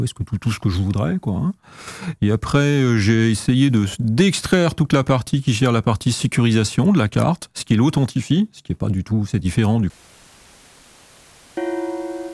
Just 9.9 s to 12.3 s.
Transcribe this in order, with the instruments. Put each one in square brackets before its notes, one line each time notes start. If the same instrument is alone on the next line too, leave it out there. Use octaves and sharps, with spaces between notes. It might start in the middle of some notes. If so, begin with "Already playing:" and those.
[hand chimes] E4 F4 C#5 F#5